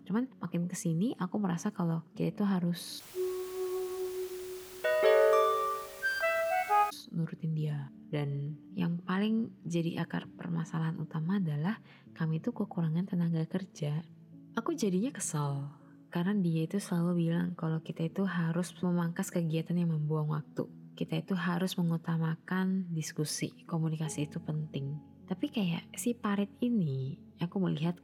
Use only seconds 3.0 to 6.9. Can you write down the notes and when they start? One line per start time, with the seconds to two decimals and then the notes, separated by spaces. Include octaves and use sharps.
3.15 F#4
4.84 B4 D#5 F#6
5.03 G4 A4 C#5 D#5
5.33 D6
6.03 G6
6.22 E5
6.50 F#5
6.69 G#4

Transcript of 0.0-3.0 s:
Cuman makin ke sini aku merasa kalau kita itu harus